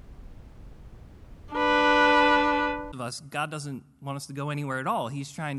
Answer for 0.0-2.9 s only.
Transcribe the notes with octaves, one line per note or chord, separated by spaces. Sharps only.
D4 B4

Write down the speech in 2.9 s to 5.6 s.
of us, God doesn't want us to go anywhere at all. He's trying